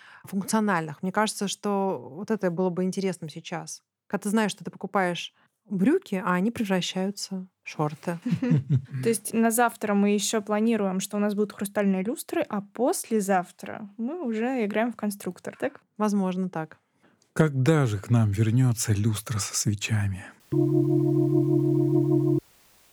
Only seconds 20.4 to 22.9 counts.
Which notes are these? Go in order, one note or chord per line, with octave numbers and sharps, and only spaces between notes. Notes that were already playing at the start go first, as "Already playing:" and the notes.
C#3 D#4 F4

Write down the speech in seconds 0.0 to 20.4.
функциональных. Мне кажется, что вот это было бы интересным сейчас. Когда ты знаешь, что ты покупаешь брюки, а они превращаются шорты. То есть на завтра мы еще планируем, что у нас будут хрустальные люстры, а послезавтра мы уже играем в конструктор, так? Возможно, так. Когда же к нам вернется люстра со свечами?